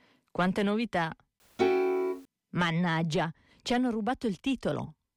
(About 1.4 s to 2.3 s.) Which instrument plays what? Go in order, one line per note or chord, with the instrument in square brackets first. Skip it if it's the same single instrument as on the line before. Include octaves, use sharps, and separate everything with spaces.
[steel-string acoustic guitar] C#4 E4 F#4 A4 G5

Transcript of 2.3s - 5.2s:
Mannaggia, ci hanno rubato il titolo.